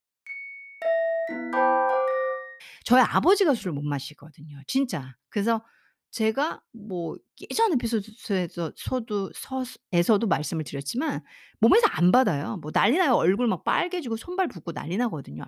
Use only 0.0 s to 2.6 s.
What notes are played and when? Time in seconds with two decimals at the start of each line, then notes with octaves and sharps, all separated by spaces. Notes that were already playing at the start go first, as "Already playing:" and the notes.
0.26 C#7
0.82 E5 A#6
1.27 B3 E4 B6
1.53 C5 G5 A5 B5 D6 G6
1.89 C5 F#5 D6
2.08 A#6